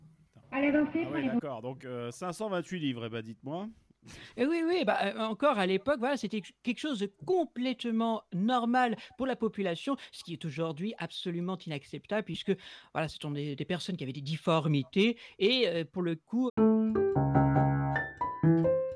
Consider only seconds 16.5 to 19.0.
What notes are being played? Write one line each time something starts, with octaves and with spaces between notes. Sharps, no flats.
A3
G4
C#2
C#2
C#2
A6
B5
E3
C5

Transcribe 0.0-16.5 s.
Allez danser, Ah ouais, d'accord. Donc euh, 528 livres, eh ben dites-moi. Et oui, oui, bah, euh, encore à l'époque, voilà, c'était quelque chose de complètement normal pour la population, ce qui est aujourd'hui absolument inacceptable, puisque voilà, ce sont des, des personnes qui avaient des difformités, et euh, pour le coup,